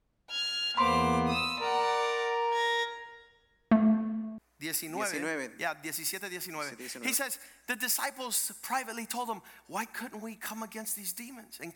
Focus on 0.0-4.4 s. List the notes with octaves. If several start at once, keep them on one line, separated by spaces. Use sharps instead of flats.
F6 G#6
E2 A#3 B3 C5 B5 C6 D6
D#6 E6
A#4 D5 F#5 A#5
G#6 A#6
A3